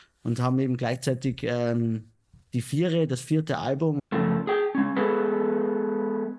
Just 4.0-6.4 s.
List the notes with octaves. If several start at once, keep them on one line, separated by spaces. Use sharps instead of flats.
F#2 C#3 F3 A3
G#4 G5
G#3 C#4
G#3 B3 G#4 A4 B4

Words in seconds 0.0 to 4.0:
Und haben eben gleichzeitig ähm, die Viere, das vierte Album.